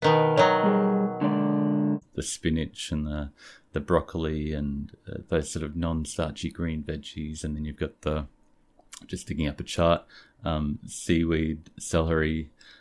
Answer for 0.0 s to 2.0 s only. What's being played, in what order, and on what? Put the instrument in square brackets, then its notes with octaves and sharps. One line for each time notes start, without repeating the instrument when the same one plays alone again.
[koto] B2 D#3 B3
[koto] D#3 F#3 [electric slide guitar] C#5 D#5
[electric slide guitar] G3 G#4
D3 G#3 D5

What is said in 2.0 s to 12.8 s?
the spinach and the the broccoli and uh, those sort of non-starchy green veggies. And then you've got the just picking up a chart um, seaweed celery